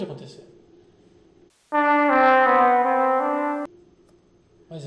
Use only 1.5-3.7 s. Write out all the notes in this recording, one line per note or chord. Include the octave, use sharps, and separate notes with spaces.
D4
C4
B3
C4
D4